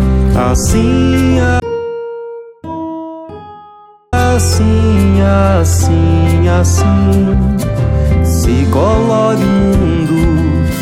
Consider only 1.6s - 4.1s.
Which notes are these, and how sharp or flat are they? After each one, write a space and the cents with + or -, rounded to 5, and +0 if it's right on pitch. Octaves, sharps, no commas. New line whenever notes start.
A#4 +5
E4 -35
G#4 +5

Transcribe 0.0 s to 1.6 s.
Assim,